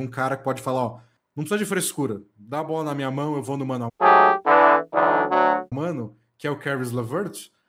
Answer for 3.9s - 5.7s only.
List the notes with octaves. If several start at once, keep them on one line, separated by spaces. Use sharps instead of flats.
G#2 F#3 A3 G4 G#4
D3 E3 B3
D2 D3 E3 F#3 D4 D#4
D2 F#3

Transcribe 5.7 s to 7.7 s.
mano que é o Caris LeVert,